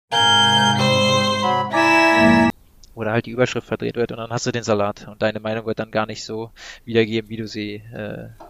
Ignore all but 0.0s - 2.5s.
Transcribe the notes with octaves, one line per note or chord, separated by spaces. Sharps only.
G#2 C3 A#4 F5 G#5 G6
G3 C4 C5 C7
F#3 B5
E4 D5 G#5 A#5 B6 E7
F1 G#2 A#3